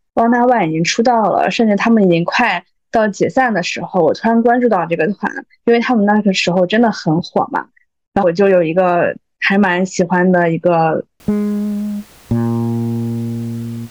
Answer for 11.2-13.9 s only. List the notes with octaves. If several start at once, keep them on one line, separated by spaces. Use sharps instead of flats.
G#3
A#2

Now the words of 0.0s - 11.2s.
汪大万已经出道了，甚至他们已经快到解散的时候，我突然关注到这个团，因为他们那个时候真的很火嘛。然后我就有一个还蛮喜欢的一个